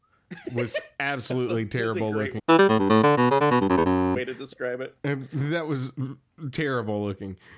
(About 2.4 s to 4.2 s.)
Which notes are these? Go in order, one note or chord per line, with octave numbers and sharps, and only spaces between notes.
E3
G3
A2
G2
A2
D3
B2
C#3
D3
B2
G2
F#2
E2
F#2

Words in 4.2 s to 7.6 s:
way to describe it. And that was terrible looking,